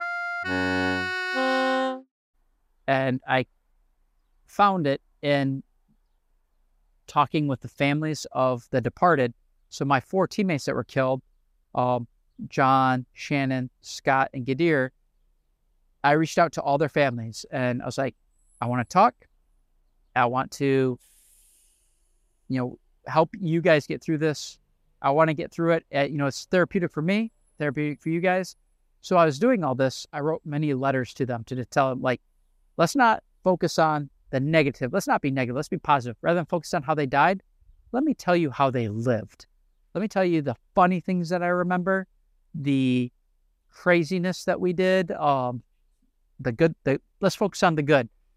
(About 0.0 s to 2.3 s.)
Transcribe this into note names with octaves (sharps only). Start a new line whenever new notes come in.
F5
F#2 F#4
C4